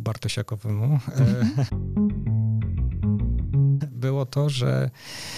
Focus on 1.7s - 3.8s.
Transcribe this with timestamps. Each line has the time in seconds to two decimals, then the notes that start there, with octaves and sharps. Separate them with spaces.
1.72 F#1
1.96 G#3
2.10 F#1
2.26 A2
2.61 F1
2.77 B1
2.91 F1
3.03 G#2
3.19 A#1
3.38 F1
3.53 C#3